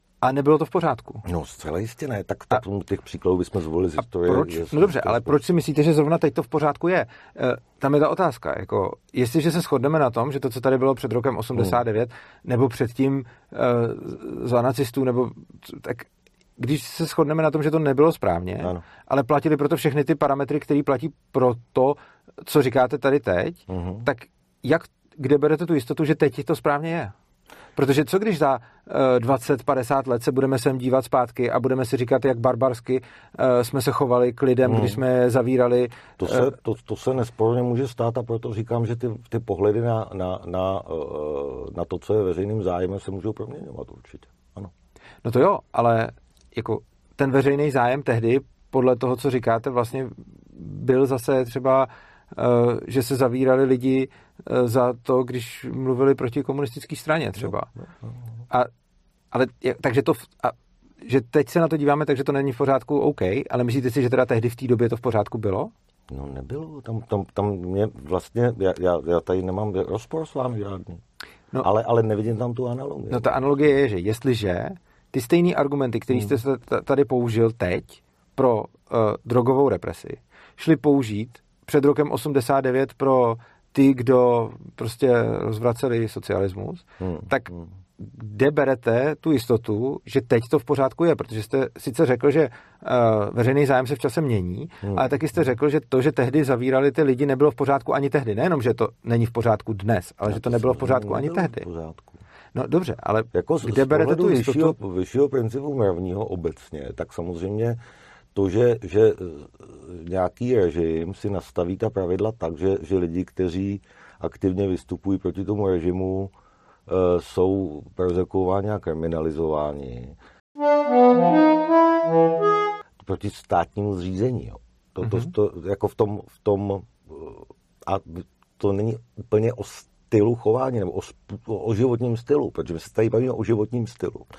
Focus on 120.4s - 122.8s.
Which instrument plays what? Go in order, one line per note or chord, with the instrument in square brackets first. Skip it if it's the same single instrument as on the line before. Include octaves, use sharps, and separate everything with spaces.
[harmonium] D4
B3
F3
D#4
E4
E3
G#4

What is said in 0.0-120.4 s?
a nebylo to v pořádku. No, zcela jistě ne. Tak, a, těch příkladů bychom zvolili z historie. Proč? No dobře, ale proč si myslíte, že zrovna teď to v pořádku je? E, tam je ta otázka. Jako, jestliže se shodneme na tom, že to, co tady bylo před rokem 89, hmm. nebo předtím e, za nacistů, nebo tak když se shodneme na tom, že to nebylo správně, ano. ale platili proto všechny ty parametry, které platí pro to, co říkáte tady teď, uh-huh. tak jak, kde berete tu jistotu, že teď to správně je? Protože co když za uh, eh, 20-50 let se budeme sem dívat zpátky a budeme si říkat, jak barbarsky uh, jsme se chovali k lidem, hmm. když jsme je zavírali. To se, uh, to, to se nesporně může stát a proto říkám, že ty, ty pohledy na, na, na, uh, na to, co je veřejným zájmem, se můžou proměňovat určitě. Ano. No to jo, ale jako ten veřejný zájem tehdy, podle toho, co říkáte, vlastně byl zase třeba Eh, že se zavírali lidi eh, za to, když mluvili proti komunistické straně třeba. A, ale takže to, a, že teď se na to díváme, takže to není v pořádku, OK, ale myslíte si, že teda tehdy v té době to v pořádku bylo? No nebylo, tam, tam, tam mě vlastně, já, já, já tady nemám rozpor s vámi žádný. No, ale, ale nevidím tam tu analogii. No ta analogie je, že jestliže ty stejné argumenty, které hmm. jste tady použil teď pro uh, drogovou represi, šli použít před rokem 89 pro ty, kdo prostě rozvraceli socialismus, hmm. tak kde berete tu jistotu, že teď to v pořádku je? Protože jste sice řekl, že uh, veřejný zájem se v čase mění, hmm. ale taky jste řekl, že to, že tehdy zavírali ty lidi, nebylo v pořádku ani tehdy. Nejenom, že to není v pořádku dnes, ale Já že to nebylo v pořádku ani tehdy. V pořádku. No dobře, ale jako kde berete tu jistotu? Vyššího, vyššího principu mravního obecně, tak samozřejmě to, že, že eh, nějaký režim si nastaví ta pravidla tak, že, že lidi, kteří aktivně vystupují proti tomu režimu, eh, jsou persekuováni a kriminalizováni